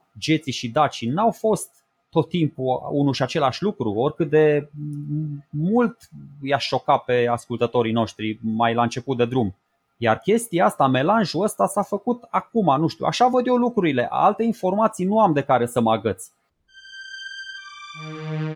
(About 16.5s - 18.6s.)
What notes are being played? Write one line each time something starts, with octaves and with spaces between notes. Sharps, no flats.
G6
D6
D#3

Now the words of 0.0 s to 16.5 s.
Geții și dacii n-au fost tot timpul unul și același lucru, oricât de mult i-a șoca pe ascultătorii noștri mai la început de drum. Iar chestia asta, melanjul ăsta s-a făcut acum, nu știu, așa văd eu lucrurile. Alte informații nu am de care să mă agăț.